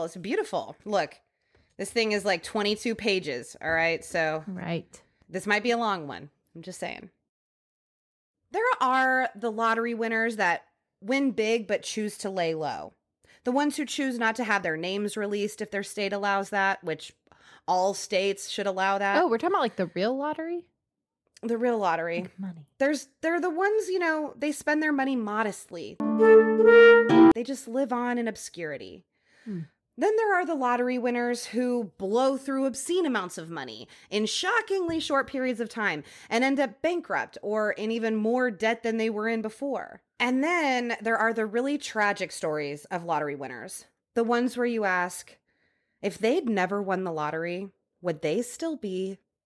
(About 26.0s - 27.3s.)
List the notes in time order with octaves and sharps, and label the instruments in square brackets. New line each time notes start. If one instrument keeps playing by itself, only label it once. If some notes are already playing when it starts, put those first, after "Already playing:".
Already playing: [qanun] A3 D4
[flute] A4
A4
A#4
[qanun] A#3 E4 G4 A#4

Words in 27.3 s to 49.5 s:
They just live on in obscurity. Hmm. Then there are the lottery winners who blow through obscene amounts of money in shockingly short periods of time and end up bankrupt or in even more debt than they were in before. And then there are the really tragic stories of lottery winners. The ones where you ask, if they'd never won the lottery, would they still be